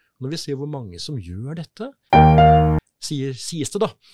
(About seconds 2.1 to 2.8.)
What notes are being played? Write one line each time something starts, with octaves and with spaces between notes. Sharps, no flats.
D#2 D#3 A#3 G5
F5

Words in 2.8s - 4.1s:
sier, sies det da,